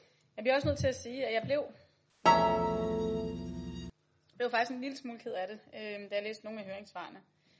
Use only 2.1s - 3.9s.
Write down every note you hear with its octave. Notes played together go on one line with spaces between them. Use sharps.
B1 E2 F3 A3 C#4 E5 A#5